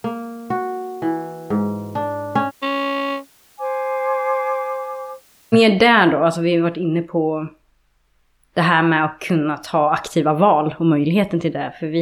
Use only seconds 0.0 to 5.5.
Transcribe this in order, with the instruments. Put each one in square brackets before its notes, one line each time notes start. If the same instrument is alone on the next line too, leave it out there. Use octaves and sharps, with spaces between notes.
[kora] A#3
F#4
E3
G#2
D4
C#4
[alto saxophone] C#4
[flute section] C5 G#5 D6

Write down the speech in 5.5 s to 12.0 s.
mer där då, alltså vi har varit inne på det här med att kunna ta aktiva val och möjligheten till det. För vi